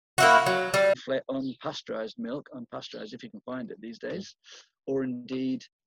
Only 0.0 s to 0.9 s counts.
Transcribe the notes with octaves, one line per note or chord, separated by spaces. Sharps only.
A#3 E4 F#4
F#3
G3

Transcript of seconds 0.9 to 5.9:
unfla- unpasteurized milk, unpasteurized if you can find it these mm. days, or indeed